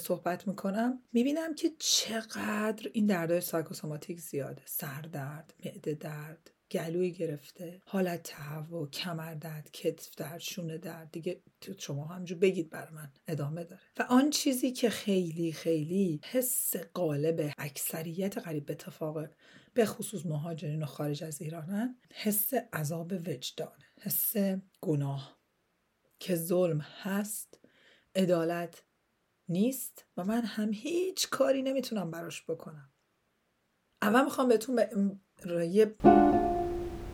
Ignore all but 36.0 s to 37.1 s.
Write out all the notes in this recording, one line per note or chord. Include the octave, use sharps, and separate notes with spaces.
G#3 D4 F4 F#4 F#5
F4